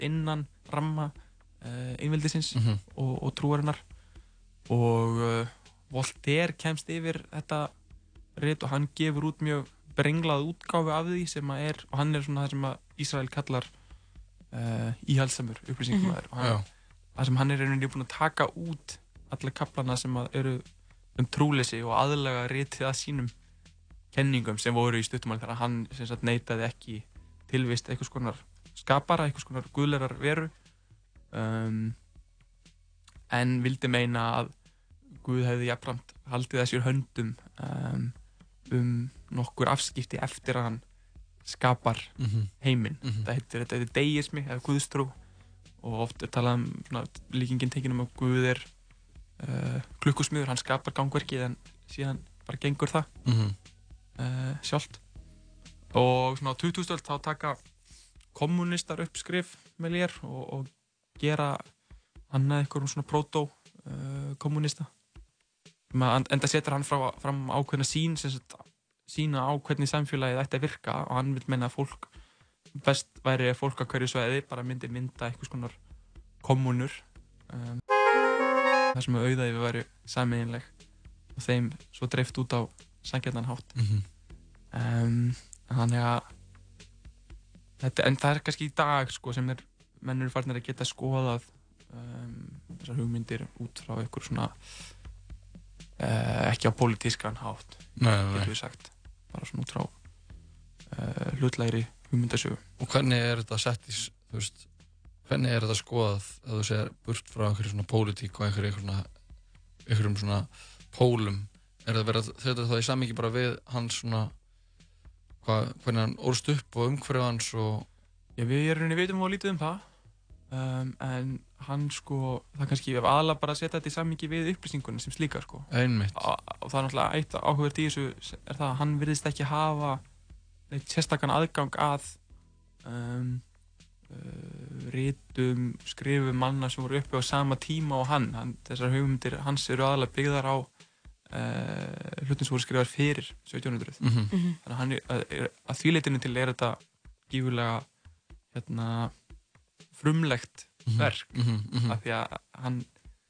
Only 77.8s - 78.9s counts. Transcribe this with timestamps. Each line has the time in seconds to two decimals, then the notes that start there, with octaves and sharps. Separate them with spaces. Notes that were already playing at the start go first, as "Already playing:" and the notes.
77.90 G#4 C5
78.06 A#4
78.14 C4
78.22 A#4
78.39 C4 C#5
78.56 C#5
78.63 C4 A#5
78.72 G#5